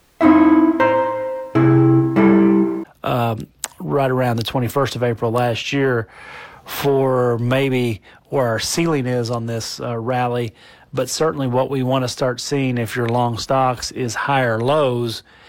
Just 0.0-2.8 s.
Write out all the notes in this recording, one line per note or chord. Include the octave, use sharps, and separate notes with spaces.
C4 D#4 E4 E5
C5 A#5
C3 E4 G#4
G3 E4 G4 A4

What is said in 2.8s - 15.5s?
um, right around the 21st of April last year for maybe where our ceiling is on this uh, rally. But certainly what we want to start seeing if you're long stocks is higher lows